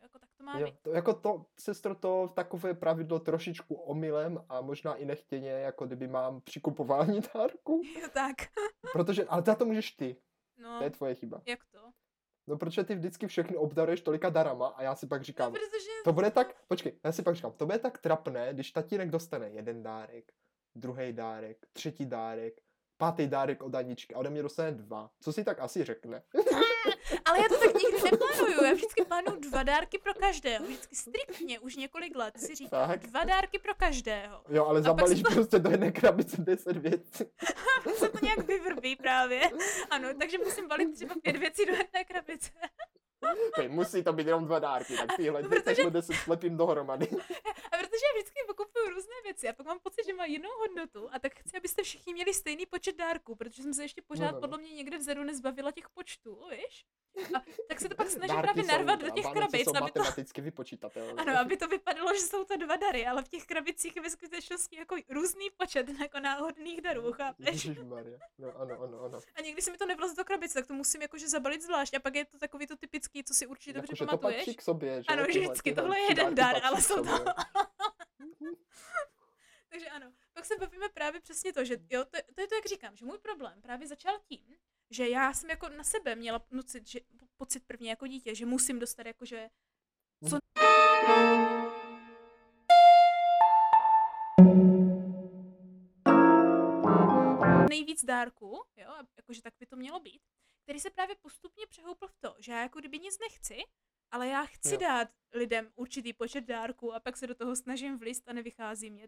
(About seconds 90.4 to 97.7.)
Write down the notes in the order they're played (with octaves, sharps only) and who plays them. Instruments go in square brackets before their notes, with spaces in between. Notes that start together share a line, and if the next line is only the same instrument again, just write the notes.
[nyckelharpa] A4 D#5
A#3 A4
[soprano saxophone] F5
[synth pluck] A5
A5
F#3
[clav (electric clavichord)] F3 A#4 [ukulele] C#4 E4
[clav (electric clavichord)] G#2 D3 [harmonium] F3 G3 D#4
[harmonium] C4 [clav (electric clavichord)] G#5
[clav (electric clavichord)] A1 G3 C5 [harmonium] D#2 C3 F3